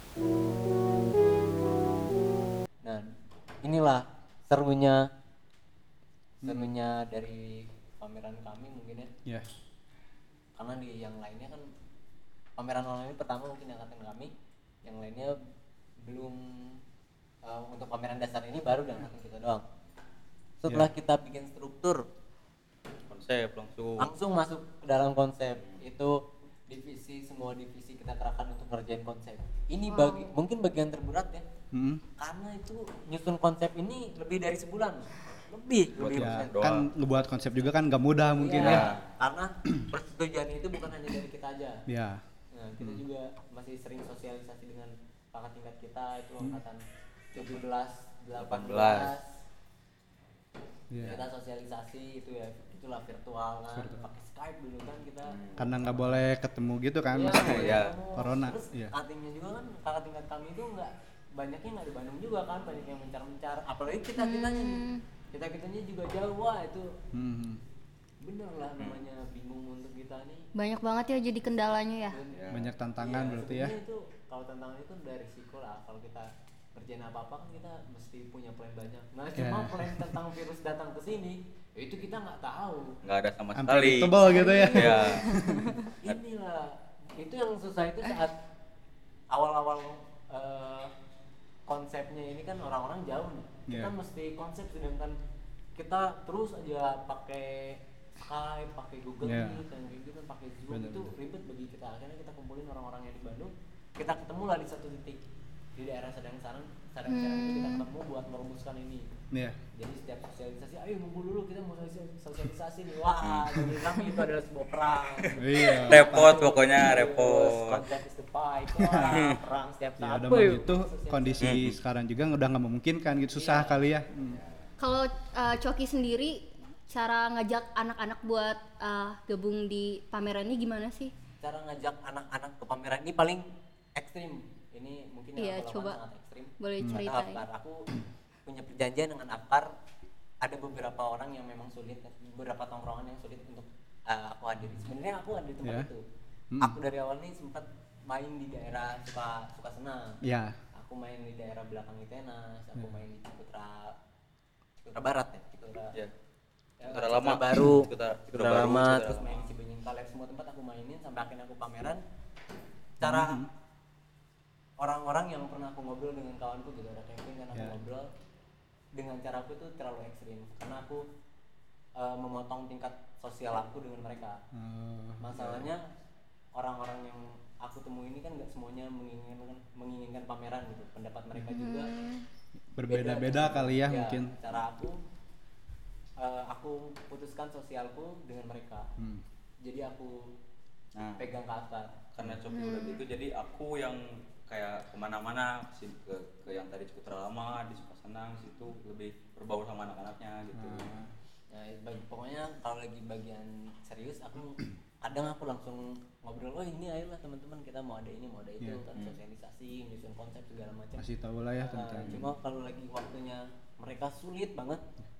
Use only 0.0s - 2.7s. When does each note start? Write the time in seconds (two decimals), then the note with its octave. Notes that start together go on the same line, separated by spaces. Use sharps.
0.16 A#2 F#3 E4
0.64 F#4
1.12 G2 E3 G#4
1.61 F#4
2.08 A#2 F#3 G4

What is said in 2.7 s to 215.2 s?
dan inilah serunya serunya dari pameran kami mungkin ya Ya. karena di yang lainnya kan pameran online ini pertama mungkin yang angkatan kami yang lainnya belum eh, untuk pameran dasar ini baru angkatan kita doang. Setelah kita bikin struktur konsep langsung. langsung masuk ke dalam konsep. Itu divisi semua divisi kita kerahkan untuk ngerjain konsep. Ini bagi mungkin bagian terberat ya. Hmm. karena itu nyusun konsep ini lebih dari sebulan. Lebih. Buat lebih. ya. Kan ngebuat konsep juga kan gak mudah mungkin Iya, ya. karena persetujuan itu bukan hanya dari kita aja. Ya. Nah, kita juga masih sering sosialisasi dengan kakak tingkat kita itu Hmm. angkatan 17, 18. 18. Iya. Kita sosialisasi itu ya itulah virtual kan, pakai Skype dulu kan kita. Karena nggak boleh ketemu gitu kan masih iya. corona. Terus Iya. cuttingnya juga kan kakak tingkat kami itu nggak banyaknya nggak di Bandung juga kan, banyak yang mencar-mencar. Apalagi kita kitanya nih, kita kitanya juga jauh wah itu Hmm. bener lah namanya bingung untuk kita nih. Banyak banget ya jadi kendalanya ya. Ya. Banyak tantangan Iya, berarti ya. itu kalau tantangan itu dari risiko lah. Kalau kita kerjain apa apa kan kita mesti punya plan banyak. Nah cuma Ya. plan tentang virus datang ke sini ya itu kita nggak tahu. Nggak ada sama sekali. Unpredictable gitu ya. ya inilah. Itu yang susah itu saat awal-awal eh, konsepnya ini kan orang-orang jauh nih. Kita Iya. mesti konsep sedangkan kita terus aja pakai Skype pakai Google Iya. Meet dan kayak gitu pakai Zoom Bener, itu ribet bagi kita. Akhirnya kita kumpulin orang-orang yang di Bandung kita ketemu lah di satu titik di daerah Sadang Sarang Sadang Sarang itu kita Hmm. ketemu buat merumuskan ini Iya. jadi setiap sosialisasi ayo ngumpul dulu kita mau sosialisasi, sosialisasi nih wah jadi kami itu adalah sebuah perang Iya. repot pokoknya repot konsep is the fight wah perang setiap Ya saat begitu sosialisasi. kondisi sekarang juga udah nggak memungkinkan gitu susah Iya. kali ya. Hmm. Kalau uh, Coki sendiri cara ngajak anak-anak buat uh, gabung di pameran ini gimana sih? cara ngajak anak-anak ke pameran ini paling ekstrim ini mungkin yang Iya, aku lakukan coba. sangat ekstrim Boleh ceritain. Afkar, aku punya perjanjian dengan Afkar ada beberapa orang yang memang sulit beberapa tongkrongan yang sulit untuk uh, aku hadiri sebenarnya aku ada di tempat Ya. itu Hmm. aku dari awal nih sempat main di daerah suka suka senang Ya. aku main di daerah belakang Itenas Hmm. aku main di Ciputra Ciputra Barat ya Ciputra ya Ya, Ciputra lama baru Ciputra, Ciputra lama terus main di Cibenying Kaler semua tempat aku mainin sampai akhirnya aku pameran cara Hmm. Orang-orang yang pernah aku ngobrol dengan kawanku gitu ada Kevin kan aku Ya. ngobrol dengan cara aku itu terlalu ekstrim karena aku eh, memotong tingkat sosial aku dengan mereka Eh, masalahnya orang-orang yang aku temui ini kan nggak semuanya menginginkan menginginkan pameran gitu pendapat mereka juga berbeda-beda beda. kali ya, Ya, mungkin. cara aku eh, aku putuskan sosialku dengan mereka Hmm. jadi aku nah pegang ke atas karena coba udah gitu jadi aku yang kayak ke mana-mana sih ke, ke yang tadi Ciputra lama di Sukasenang situ lebih berbaur sama anak-anaknya gitu Ah. Nah, bagi, pokoknya kalau lagi bagian serius aku kadang aku langsung ngobrol oh ini ayolah teman-teman kita mau ada ini mau ada itu Iya. kan sosialisasi nyusun konsep segala macam Kasih tahu lah ya tentang cuma kalau lagi waktunya mereka sulit banget